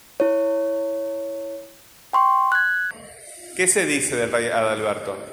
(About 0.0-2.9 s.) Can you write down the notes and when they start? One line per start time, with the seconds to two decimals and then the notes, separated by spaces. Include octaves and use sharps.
0.20 E4 C#5
2.13 G5 C6 C#6
2.52 F#6 G#6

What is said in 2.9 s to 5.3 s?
¿Qué se dice del rey Adalberto?